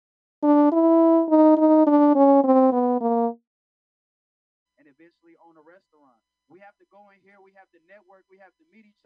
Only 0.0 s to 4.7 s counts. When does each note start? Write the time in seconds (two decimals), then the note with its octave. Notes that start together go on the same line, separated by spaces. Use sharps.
0.43 D4
0.72 E4
1.29 D#4
1.58 D#4
1.87 D4
2.15 C#4
2.44 C4
2.73 B3
3.01 A#3